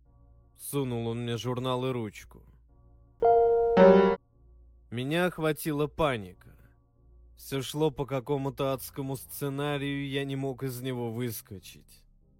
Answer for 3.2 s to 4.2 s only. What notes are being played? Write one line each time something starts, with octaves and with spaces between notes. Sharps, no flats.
A#4 F5
F#3 G3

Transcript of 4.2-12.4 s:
Меня охватила паника. Все шло по какому-то адскому сценарию, я не мог из него выскочить.